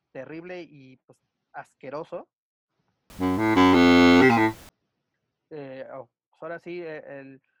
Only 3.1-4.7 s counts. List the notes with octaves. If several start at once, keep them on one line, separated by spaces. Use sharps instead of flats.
F#2
A2
F#2
F2
C3
A#2
A2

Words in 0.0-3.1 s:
terrible y, pues, asqueroso.